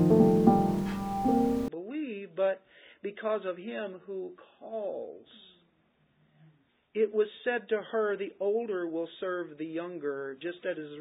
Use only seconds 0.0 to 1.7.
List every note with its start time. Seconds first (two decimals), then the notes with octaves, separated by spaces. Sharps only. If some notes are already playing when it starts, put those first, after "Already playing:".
Already playing: D#3 F3
0.10 A3
0.19 G3
0.47 G3
1.24 C4
1.28 A#3